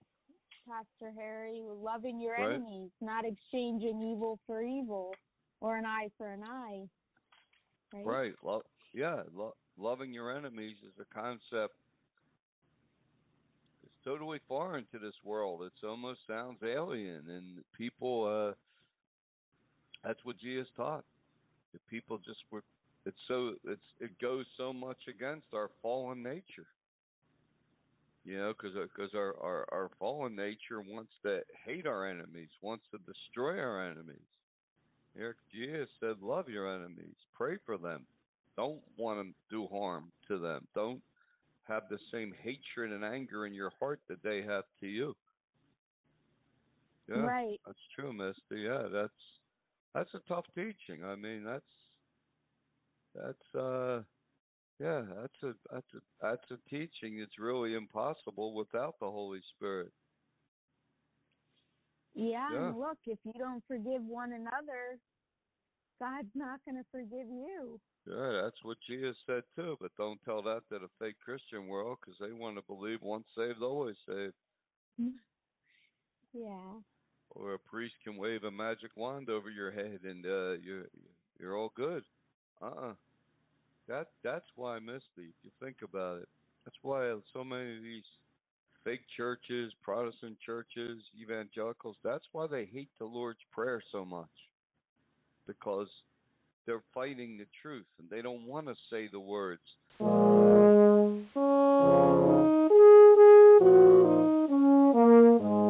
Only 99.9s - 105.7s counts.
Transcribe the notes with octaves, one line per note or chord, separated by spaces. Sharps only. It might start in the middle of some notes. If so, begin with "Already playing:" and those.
A#2 F3 G#3
C#4
F2 C#3 F3
D#4
G#4
G#4
A#2 F3 F#4
D#4
C#4
A#3
G#2 G#3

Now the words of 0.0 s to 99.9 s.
Pastor Harry, loving your Right. enemies, not exchanging evil for evil or an eye for an eye. Right. Right. Yeah. Lo- loving your enemies is a concept. It's totally foreign to this world. It almost sounds alien, and people. uh That's what Jesus taught. The people just were. It's so. It's it goes so much against our fallen nature. You know, because because our, our our fallen nature wants to hate our enemies, wants to destroy our enemies. Eric Jesus said, "Love your enemies, pray for them. Don't want them to do harm to them. Don't have the same hatred and anger in your heart that they have to you." Yeah, Right. that's true, Misty. Yeah, that's that's a tough teaching. I mean, that's that's uh, yeah, that's a that's a that's a teaching that's really impossible without the Holy Spirit. Yeah, Yeah. and look, if you don't forgive one another, God's not going to forgive you. Yeah, that's what Jesus said too. But don't tell that to the fake Christian world because they want to believe once saved, always saved. Yeah. or a priest can wave a magic wand over your head and uh you're you're all good. Uh-uh. That that's why Misty, if you think about it. That's why so many of these fake churches, Protestant churches, evangelicals, that's why they hate the Lord's Prayer so much. Because they're fighting the truth and they don't want to say the words,